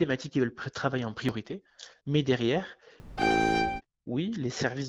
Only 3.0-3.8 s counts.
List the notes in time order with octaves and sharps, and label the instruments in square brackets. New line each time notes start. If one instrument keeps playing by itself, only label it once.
[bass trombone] A1 [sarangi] G5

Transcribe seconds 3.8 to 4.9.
oui, les services